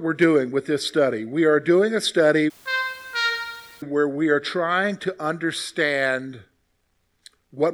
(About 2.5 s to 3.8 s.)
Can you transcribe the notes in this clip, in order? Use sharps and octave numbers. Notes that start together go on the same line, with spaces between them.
C5
A#4